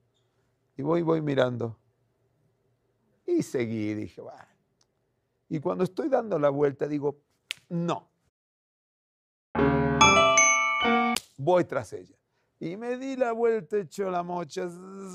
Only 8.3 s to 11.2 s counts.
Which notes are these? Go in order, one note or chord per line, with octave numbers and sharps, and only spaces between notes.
D#2 C#3
F1 G3 A5 D6 E6 D7
E5 F#7
C#7
A#3 F#5 F#7